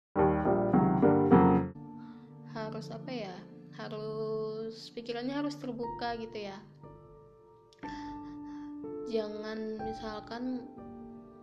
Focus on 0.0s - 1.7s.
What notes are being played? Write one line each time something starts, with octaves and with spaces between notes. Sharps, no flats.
D#2 D#3 G3
A#1 A#2 G3
C#2 C3 D#3 F#3
G2 D3 G3 A#3 D4
F2 C#3 F#3 A#3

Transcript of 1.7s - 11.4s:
harus apa ya harus pikirannya harus terbuka gitu ya jangan misalkan